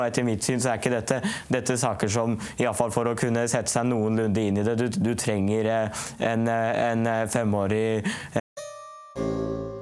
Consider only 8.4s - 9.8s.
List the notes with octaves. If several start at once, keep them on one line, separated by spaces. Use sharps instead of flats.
D5 D#5
A1 A2 C3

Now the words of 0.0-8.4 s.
og etter mitt syn så er ikke dette, dette saker som iallfall for å kunne sette seg noenlunde inn i det, du, du trenger en, en, femårig